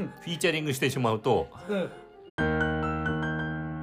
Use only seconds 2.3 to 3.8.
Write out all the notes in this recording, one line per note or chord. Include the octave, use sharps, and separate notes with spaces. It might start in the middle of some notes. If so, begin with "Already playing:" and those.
D#2 D#3 G6
F#6
E6
D#2 D#3 F#6
G6
G6